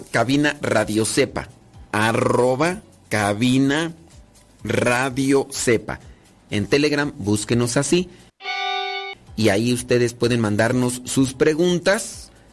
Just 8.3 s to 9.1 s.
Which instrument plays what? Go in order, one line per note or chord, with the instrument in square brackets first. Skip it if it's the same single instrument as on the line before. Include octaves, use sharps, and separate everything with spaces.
[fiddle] G4 F#5